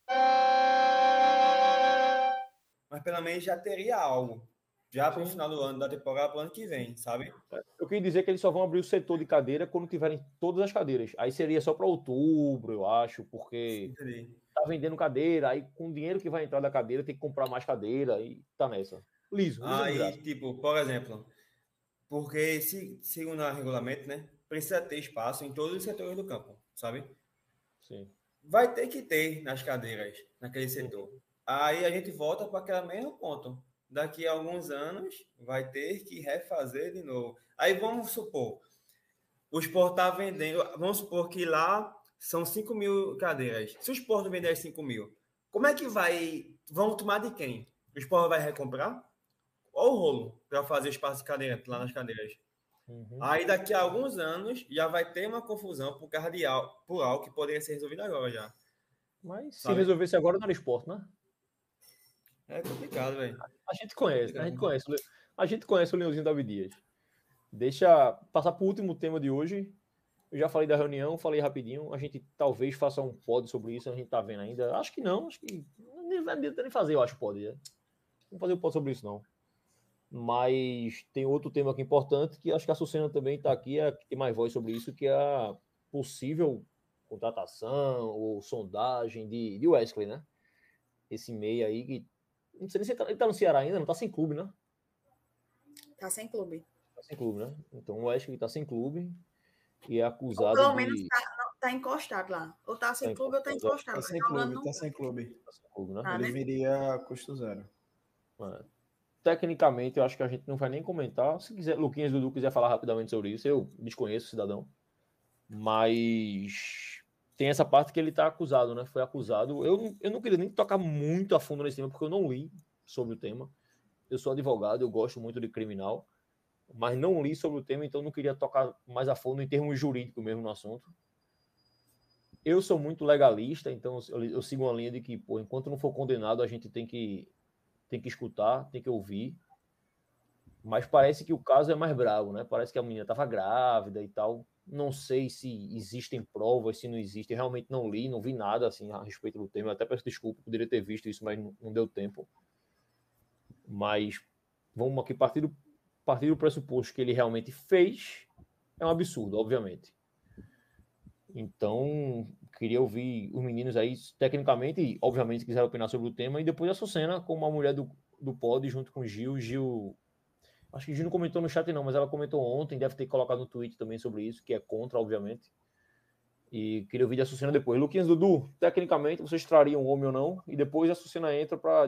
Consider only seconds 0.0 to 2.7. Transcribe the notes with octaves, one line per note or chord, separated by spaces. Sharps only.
C5 C#5 G5